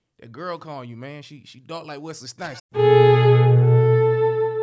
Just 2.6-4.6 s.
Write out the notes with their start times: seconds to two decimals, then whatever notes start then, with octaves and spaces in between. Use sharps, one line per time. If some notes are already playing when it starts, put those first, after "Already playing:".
2.76 B2 G#4 A4
3.60 A4